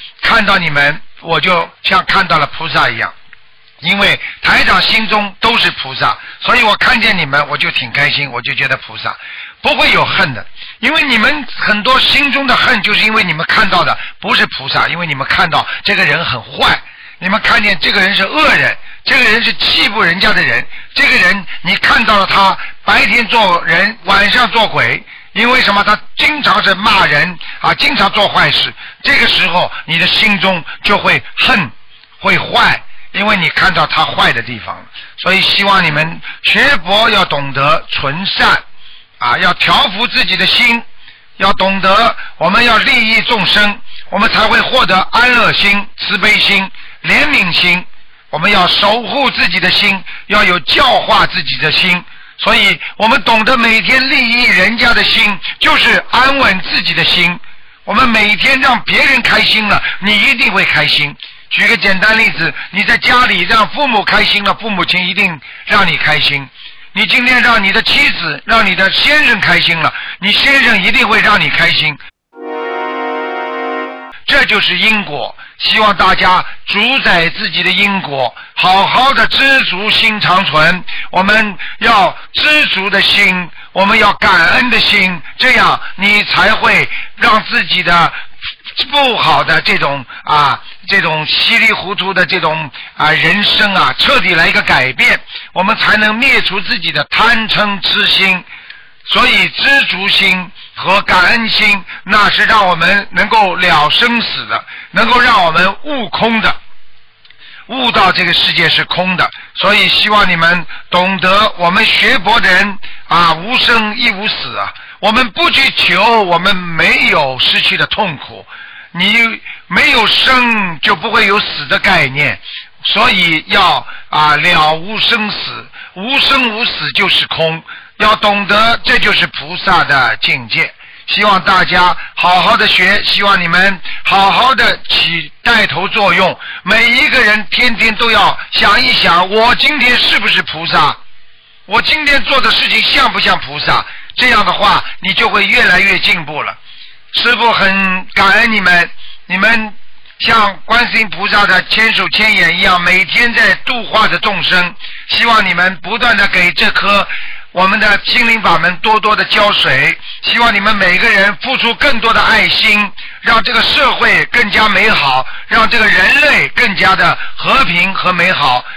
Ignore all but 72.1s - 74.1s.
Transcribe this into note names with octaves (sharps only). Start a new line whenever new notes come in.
C4 D#4 F4 F#4 A#4